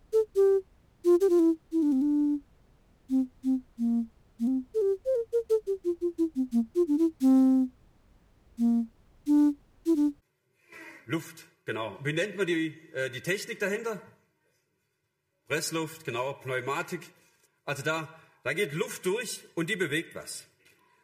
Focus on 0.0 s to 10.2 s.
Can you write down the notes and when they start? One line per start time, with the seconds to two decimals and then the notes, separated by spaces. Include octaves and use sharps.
0.13 A4
0.36 G4
1.05 F4
1.21 G4
1.30 F4
1.39 E4
1.72 E4
1.82 D4
1.92 C4
2.02 D4
3.10 C4
3.44 C4
3.79 A#3
4.40 A#3
4.47 C4
4.75 A4
4.82 G4
5.06 C5
5.15 A#4
5.33 A#4
5.50 A4
5.67 G4
5.85 F4
6.01 F4
6.18 E4
6.36 C4
6.52 A#3
6.75 F4
6.88 D4
6.98 E4
7.21 C4
8.58 A#3
9.27 D4
9.86 E4
9.96 D4